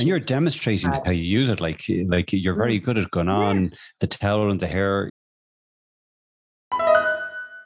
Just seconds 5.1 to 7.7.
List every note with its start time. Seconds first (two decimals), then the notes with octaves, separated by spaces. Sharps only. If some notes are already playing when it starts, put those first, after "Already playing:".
6.72 B5
6.79 E5
6.87 D#5
6.95 F#6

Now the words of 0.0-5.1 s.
And you're demonstrating Right. how you use it. Like, like you're very good at going on the towel and the hair.